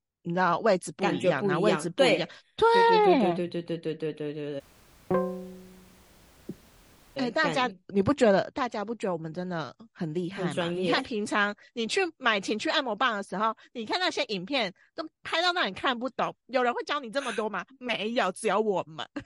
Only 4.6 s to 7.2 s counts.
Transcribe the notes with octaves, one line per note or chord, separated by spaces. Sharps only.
F#3 C5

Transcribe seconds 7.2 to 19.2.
哎，大家你不觉得？大家不觉得我们真的很厉害吗？你看平常你去买情趣按摩棒的时候，你看那些影片都拍到那里看不懂，有人会教你这么多吗？没有，只有我们。